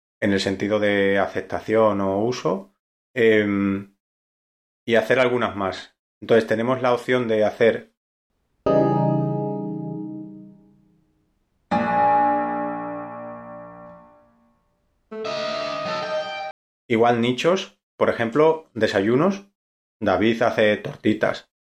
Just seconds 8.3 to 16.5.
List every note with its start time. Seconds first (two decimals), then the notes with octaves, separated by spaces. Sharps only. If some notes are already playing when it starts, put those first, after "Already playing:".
8.66 C#3 E3 G3 D#4 G#4
11.71 A#1 D4 G#4
15.12 A3
15.25 D4 D#5 E5
15.85 F#3 A4
16.03 G5